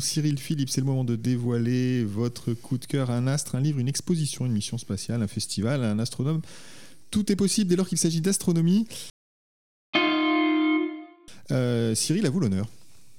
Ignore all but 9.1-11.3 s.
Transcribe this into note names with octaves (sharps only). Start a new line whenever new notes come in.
D#4 F4